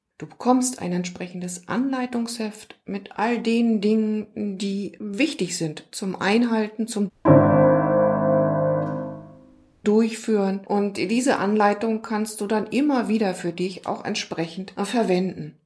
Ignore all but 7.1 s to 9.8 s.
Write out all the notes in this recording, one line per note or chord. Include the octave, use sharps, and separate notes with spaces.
G#1 D4 E4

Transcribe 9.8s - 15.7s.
Durchführen. Und diese Anleitung kannst du dann immer wieder für dich auch entsprechend verwenden.